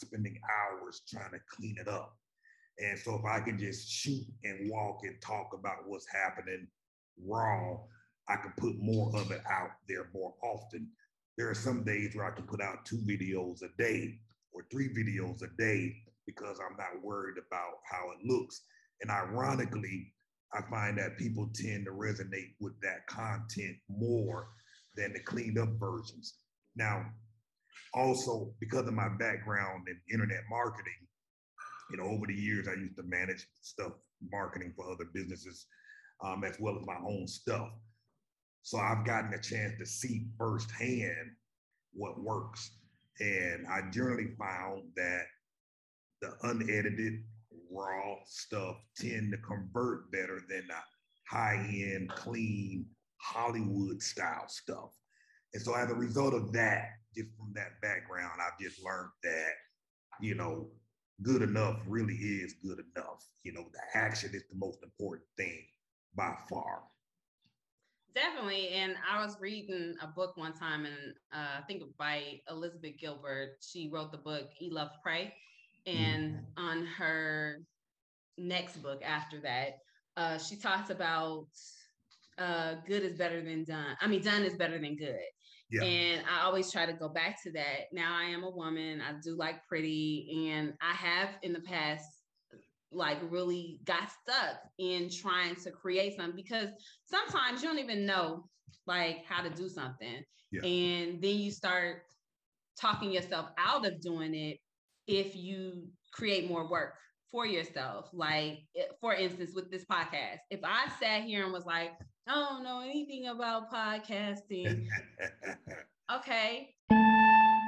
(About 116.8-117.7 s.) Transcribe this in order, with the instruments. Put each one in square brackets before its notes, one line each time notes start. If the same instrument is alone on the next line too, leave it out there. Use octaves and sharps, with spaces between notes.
[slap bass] A3 [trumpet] A5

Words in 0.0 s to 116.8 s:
spending hours trying to clean it up. And so if I can just shoot and walk and talk about what's happening raw, I can put more of it out there more often. There are some days where I can put out two videos a day or three videos a day because I'm not worried about how it looks. And ironically, I find that people tend to resonate with that content more than the cleaned up versions. Now, also because of my background in internet marketing, you know, over the years I used to manage stuff marketing for other businesses, um, as well as my own stuff. So I've gotten a chance to see firsthand what works, and I generally found that the unedited, raw stuff tend to convert better than the high-end, clean Hollywood style stuff. And so as a result of that, just from that background, I've just learned that, you know, good enough really is good enough. You know, the action is the most important thing by far. Definitely. And I was reading a book one time, and uh, I think by Elizabeth Gilbert. She wrote the book Eat Love Pray. And mm-hmm. on her next book after that, uh, she talks about uh, good is better than done. I mean, done is better than good. Yeah. And I always try to go back to that. Now I am a woman. I do like pretty, and I have in the past like really got stuck in trying to create something because sometimes you don't even know like how to do something. Yeah. And then you start talking yourself out of doing it if you create more work for yourself. Like, for instance, with this podcast, if I sat here and was like, I don't know anything about podcasting. okay.